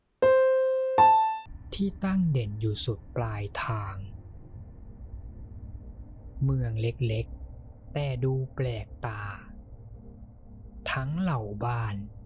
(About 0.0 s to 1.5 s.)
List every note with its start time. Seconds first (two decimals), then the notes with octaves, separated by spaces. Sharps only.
0.22 C5
0.98 A5